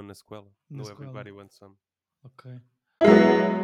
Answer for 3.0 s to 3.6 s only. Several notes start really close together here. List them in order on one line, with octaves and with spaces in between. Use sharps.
E4 G#3 F#3 B3